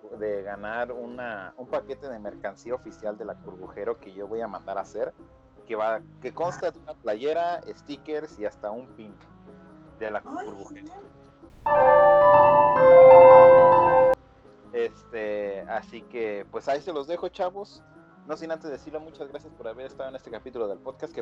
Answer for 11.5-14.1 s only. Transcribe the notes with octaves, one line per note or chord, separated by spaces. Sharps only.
D5 A5
C5 G5
D5 A5
B5
A5
B5
C5 C6
F5
G5
A5
B5
C6
B5
B5
A5
C5 G5